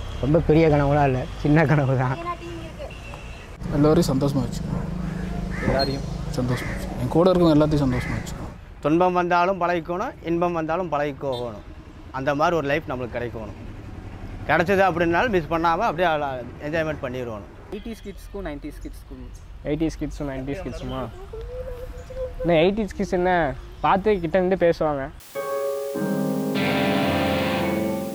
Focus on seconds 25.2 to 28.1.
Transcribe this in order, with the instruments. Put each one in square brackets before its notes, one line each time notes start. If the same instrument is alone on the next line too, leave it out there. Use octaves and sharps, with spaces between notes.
[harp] G4 G#4 C#5
[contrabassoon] G#2 [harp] D#3 G3 C4
[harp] F#1 [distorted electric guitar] A2 G3
[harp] F2
[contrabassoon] A2 [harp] G3 C#7